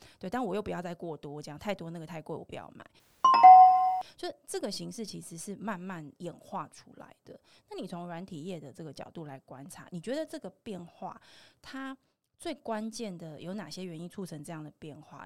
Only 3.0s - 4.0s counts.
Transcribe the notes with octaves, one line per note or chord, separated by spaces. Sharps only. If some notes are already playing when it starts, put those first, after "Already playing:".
C6
A#5
F#5